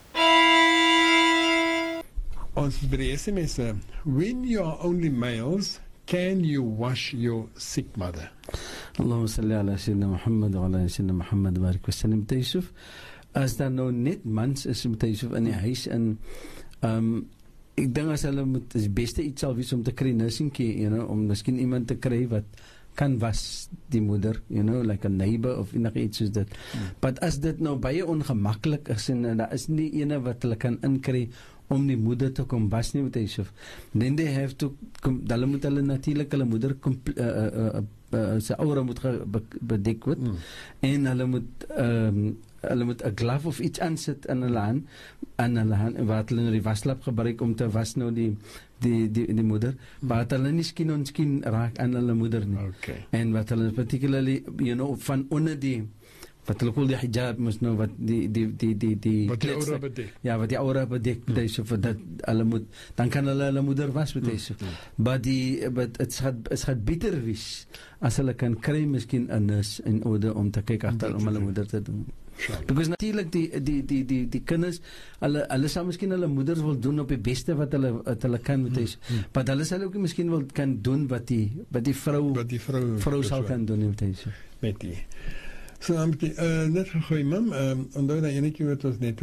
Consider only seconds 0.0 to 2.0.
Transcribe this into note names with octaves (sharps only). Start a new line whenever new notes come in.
E4 F5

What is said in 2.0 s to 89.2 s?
Ons is by die SMS. -e. When you are only males, can you wash your sick mother? اللهم صل على سيدنا محمد وعلى سيدنا محمد بارك وسلم تيسف as daar nou net mans is met Yusuf in die huis in ehm um, ek dink as hulle moet die beste iets sal wees om te kry nursingkie you know om miskien iemand te kry wat kan was die moeder you know like a neighbor of enigiets soos dit Hmm. but as dit nou baie ongemaklik is en, en daar is nie ene wat hulle kan inkry om die moeder te kom was nie met Yusuf then they have to kom, hulle moet hulle natuurlik hulle moeder kom uh, uh, uh, uh, sy aura moet bedek word Mm. en hulle moet ehm um, hulle moet 'n glove of iets aansit in hulle hand aan hulle hand en wat hulle nou die waslap gebruik om te was nou die die die die moeder maar dat hulle nie skien ons skien raak aan hulle moeder nie Okay. en wat hulle particularly you know van onder die wat hulle koel die hijab mos nou wat die die die die die Wat die aura bedek. ja wat die aura bedek mm. so vir dat hulle moet dan kan hulle hulle moeder was met so maar die but dit gaan dit gaan bitter wees as hulle kan kry miskien 'n nurse in orde om te kyk agter om hulle moeder te doen. Because natuurlik die die die die die kinders hulle hulle sal miskien hulle moeders wil doen op die beste wat hulle wat hulle kan met hulle maar hulle sal ook miskien wil kan doen wat die wat die vrou Wat die vrou vrou sal kan doen met hulle met die. So dan die uh, net gegooi mam, ehm um, onthou dat enetjie wat ons net